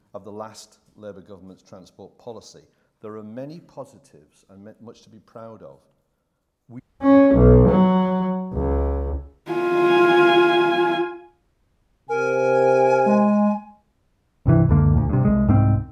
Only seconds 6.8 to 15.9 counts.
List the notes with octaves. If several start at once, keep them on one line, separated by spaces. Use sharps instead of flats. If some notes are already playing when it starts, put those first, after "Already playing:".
C#4
B1
F#3
C#2
F4 G#5
C3 A#4 G#5
G#3
C2 G2 C3 E3
C#2 F#2 D3 A#3
D2 A#2
G2 C3
C2 G#3
C2 G#2 G#3 C4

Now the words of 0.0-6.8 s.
of the last Labour government's transport policy. There are many positives and much to be proud of. We